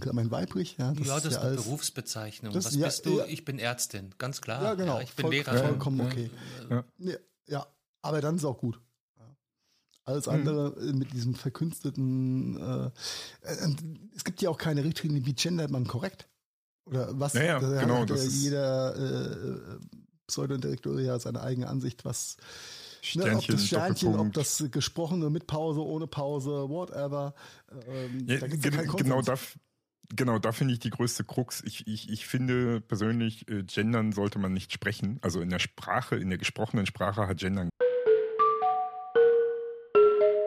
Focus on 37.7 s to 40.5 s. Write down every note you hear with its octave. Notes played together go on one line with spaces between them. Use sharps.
B4
A4
D6
F#5
A#4
G#4
D#5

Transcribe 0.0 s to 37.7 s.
Klammern weibrig. Ja, das, ja, das ist, ja eine alles, Berufsbezeichnung. Das- Was ja, bist du? ja. Ich bin Ärztin, ganz klar. Ja, genau. ich bin voll, Lehrerin. Vollkommen okay. Ja. Ja. ja, aber dann ist auch gut. Alles andere äh, mit diesem verkünsteten, äh, äh, es gibt ja auch keine Richtlinie, wie gendert man korrekt. Oder was, Ja, ja, da genau, hat das jeder äh, Ja seine eigene Ansicht, was ne, ob Sternchen, das Sternchen, ob das gesprochene mit Pause, ohne Pause, whatever. Ähm, Ja, da gibt's ja keinen genau da, genau da finde ich die größte Krux. Ich, ich, ich finde persönlich, äh, gendern sollte man nicht sprechen. Also in der Sprache, in der gesprochenen Sprache hat gendern